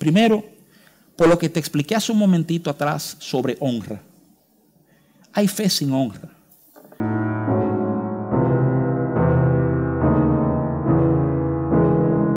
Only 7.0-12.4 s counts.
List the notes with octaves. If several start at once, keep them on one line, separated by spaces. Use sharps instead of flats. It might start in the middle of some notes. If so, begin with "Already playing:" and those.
Already playing: A2 F#3 A3 D#4
G#2 F#3 A3 C#4
C#2 C3 E3
E2 C3 E3 C4
D#2 C#3 E3 A3 D#4
E2 C#3 E3
E1 E2 C#3 E3 G#3